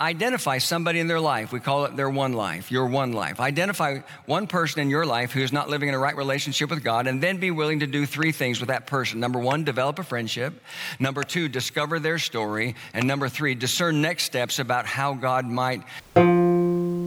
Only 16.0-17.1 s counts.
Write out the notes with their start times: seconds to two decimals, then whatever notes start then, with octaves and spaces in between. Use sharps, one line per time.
16.16 F3